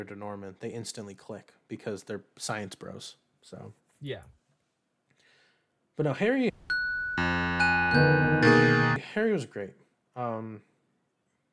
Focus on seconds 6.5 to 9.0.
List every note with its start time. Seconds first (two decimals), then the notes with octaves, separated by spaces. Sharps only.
6.70 F#6
7.17 F2
7.60 G#5 F#6 D#7
7.91 D3 D#3 B3 F#6 G6
8.43 B2 D#3 A#3 G#4 A6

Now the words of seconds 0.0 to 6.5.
to Norman, they instantly click because they're science bros. So, Yeah. but no, Harry